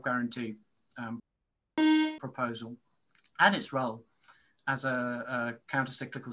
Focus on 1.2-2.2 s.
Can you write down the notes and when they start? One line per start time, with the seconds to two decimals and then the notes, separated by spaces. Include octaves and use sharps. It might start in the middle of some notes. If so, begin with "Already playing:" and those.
1.78 D#4